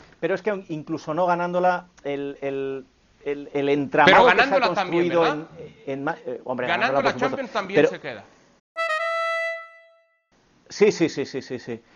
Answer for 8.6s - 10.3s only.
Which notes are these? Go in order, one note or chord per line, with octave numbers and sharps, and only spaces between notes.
E5
D#5
E5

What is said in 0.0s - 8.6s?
Pero es que incluso no ganándola, el, el, el, entramado que se ha construido en, en, eh, ganando la Champions también se queda.